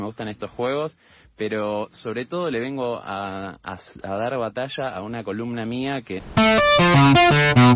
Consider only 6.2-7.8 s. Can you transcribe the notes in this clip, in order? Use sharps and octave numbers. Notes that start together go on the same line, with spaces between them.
A3
D5
F3
C#3
F4
D3
B2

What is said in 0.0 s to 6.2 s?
gustan estos juegos, pero sobre todo le vengo a, a- a dar batalla a una columna mía que